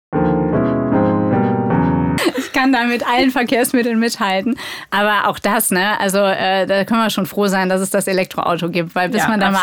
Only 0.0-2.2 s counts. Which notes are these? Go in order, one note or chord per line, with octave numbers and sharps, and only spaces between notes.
D#2 D3 F3 A#3
B2 G#3 C#4 E4
G#2 F3 G#3 C4
B2 G3 A#3
E2 C#3 F#3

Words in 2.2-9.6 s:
Ich kann da mit allen Verkehrsmitteln mithalten. Aber auch das, ne? Also äh, da können wir schon froh sein, dass es das Elektroauto gibt, weil bis ja, man da absolut.